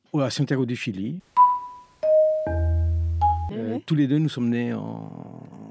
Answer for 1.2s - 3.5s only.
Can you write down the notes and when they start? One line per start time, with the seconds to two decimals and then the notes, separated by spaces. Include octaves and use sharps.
1.37 B5
2.03 D#5
2.47 E2
3.21 G#5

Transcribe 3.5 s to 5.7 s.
Euh, Mhm. tous les deux, nous sommes nés en,